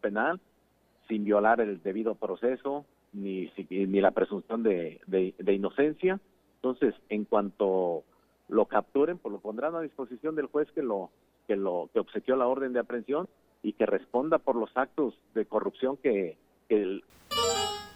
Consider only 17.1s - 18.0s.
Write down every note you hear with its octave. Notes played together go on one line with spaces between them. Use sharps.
D5
A#4
E5
G5
G#4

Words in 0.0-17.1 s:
penal sin violar el debido proceso ni, ni la presunción de, de, inocencia. Entonces, en cuanto lo capturen, pues lo pondrán a disposición del juez que lo que lo que obsequió la orden de aprehensión y que responda por los actos de corrupción que, que,